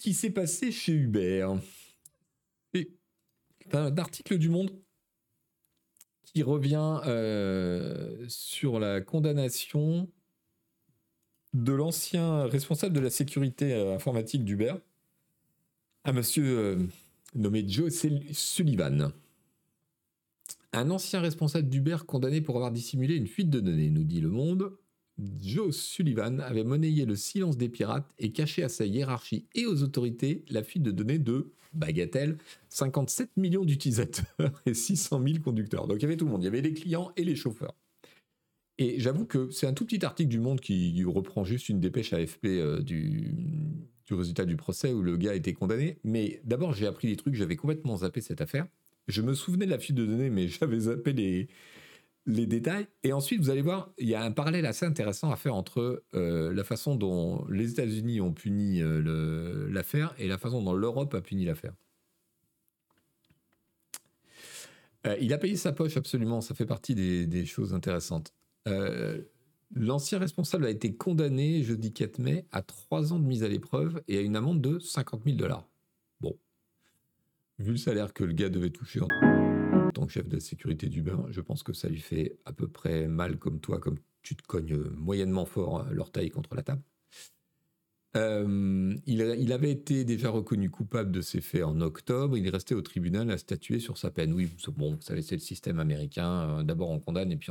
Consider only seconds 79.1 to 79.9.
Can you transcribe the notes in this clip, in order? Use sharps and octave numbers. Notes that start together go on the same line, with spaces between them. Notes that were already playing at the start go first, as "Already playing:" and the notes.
Already playing: G#6
F#2 D#3 G#3 B3
D#3 F#3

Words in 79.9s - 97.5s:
tant que chef de la sécurité du bain, je pense que ça lui fait à peu près mal comme toi, comme tu te cognes moyennement fort l'orteil contre la table. Euh, il, avait été déjà reconnu coupable de ces faits en octobre. Il est resté au tribunal à statuer sur sa peine. Oui, bon, vous savez, c'est le système américain. Euh, d'abord, on condamne et puis